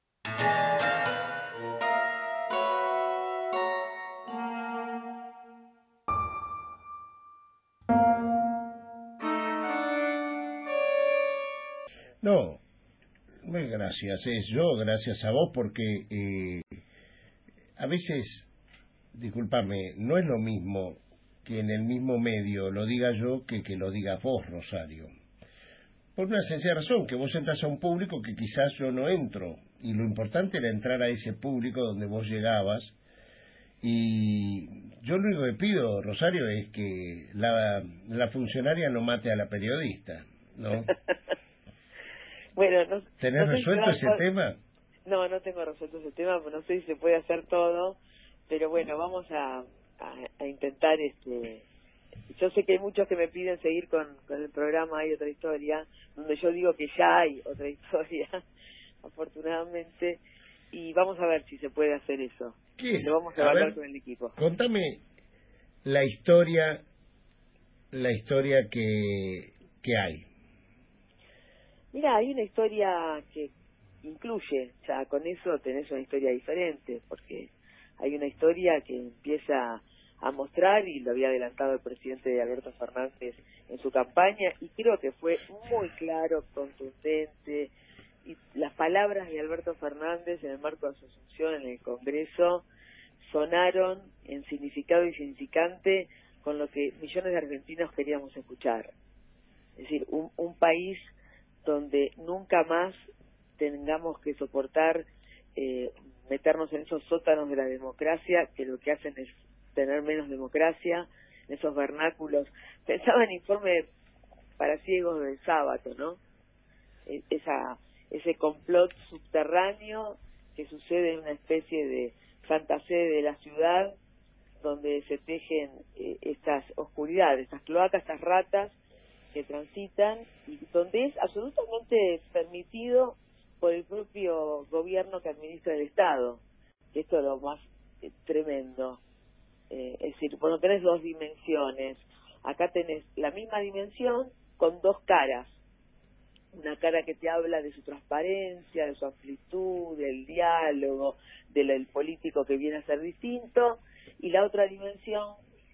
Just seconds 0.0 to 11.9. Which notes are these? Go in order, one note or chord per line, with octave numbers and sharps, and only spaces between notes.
A2
D3 E3 G#3 D4
D#3 C4 D5 F5
B4
A#2 A#4
A#4 E5 F5 D#6
F#4 B4 C#5 E5
C#5 A#5
A#3 F#5 A5
D6
A#3
A3 D#4
D4 F#5
C#5 D5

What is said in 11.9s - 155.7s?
No, muy gracias. Es yo, gracias a vos, porque eh, a veces, discúlpame, no es lo mismo que en el mismo medio lo diga yo que que lo diga vos, Rosario por una sencilla razón, que vos entras a un público que quizás yo no entro. Y lo importante era entrar a ese público donde vos llegabas. Y yo lo único que pido, Rosario, es que la, la funcionaria no mate a la periodista, ¿no? bueno, no, ¿Tenés resuelto ese tema? No, no tengo resuelto ese tema, no sé si se puede hacer todo, pero bueno, vamos a, a intentar este yo sé que hay muchos que me piden seguir con, con el programa Hay otra historia, donde yo digo que ya hay otra historia, afortunadamente, y vamos a ver si se puede hacer eso. ¿Qué es? Lo vamos a, hablar con el equipo. Contame la historia, la historia que, que hay. Mira, hay una historia que incluye, ya con eso tenés una historia diferente, porque hay una historia que empieza a mostrar y lo había adelantado el presidente Alberto Fernández en su campaña y creo que fue muy claro, contundente y las palabras de Alberto Fernández en el marco de su asunción en el Congreso sonaron en significado y significante con lo que millones de argentinos queríamos escuchar. Es decir, un, un país donde nunca más tengamos que soportar eh, meternos en esos sótanos de la democracia que lo que hacen es tener menos democracia, esos vernáculos. Pensaba en informe para ciegos del sábado, ¿no? E, esa, ese complot subterráneo que sucede en una especie de fantasía de la ciudad donde se tejen eh, estas oscuridades, estas cloacas, estas ratas que transitan y donde es absolutamente permitido por el propio gobierno que administra el Estado. Esto es lo más eh, tremendo. Eh, es decir, bueno, tenés dos dimensiones. Acá tenés la misma dimensión con dos caras. una cara que te habla de su transparencia, de su amplitud, del diálogo, del político que viene a ser distinto, y la otra dimensión